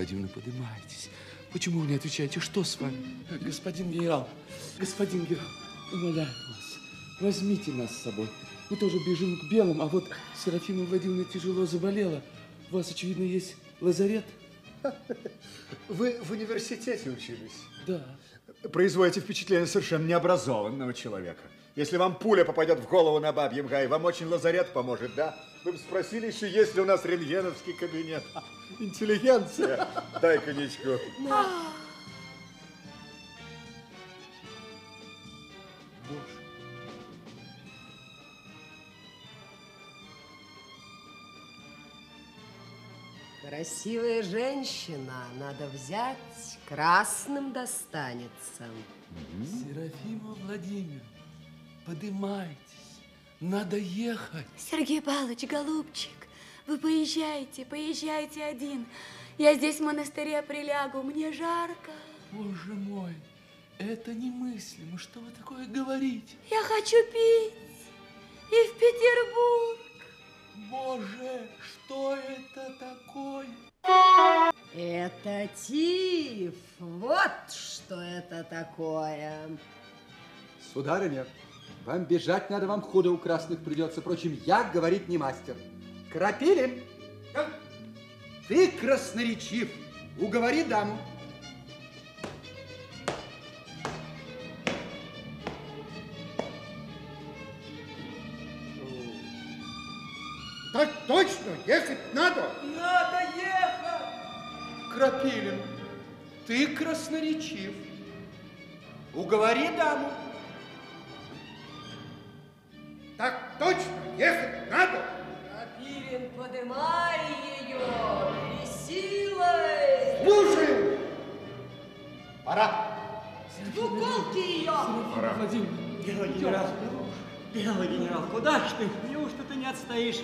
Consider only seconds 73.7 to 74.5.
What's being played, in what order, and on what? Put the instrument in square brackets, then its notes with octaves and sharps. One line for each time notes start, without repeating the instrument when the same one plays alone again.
[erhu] F#4
E4